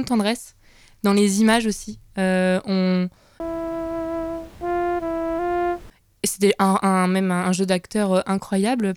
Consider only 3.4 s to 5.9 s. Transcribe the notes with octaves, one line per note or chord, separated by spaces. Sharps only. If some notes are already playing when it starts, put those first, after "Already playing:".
Already playing: E4
F4
E4
F4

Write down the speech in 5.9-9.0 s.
C'était un, un- même un jeu d'acteur euh, incroyable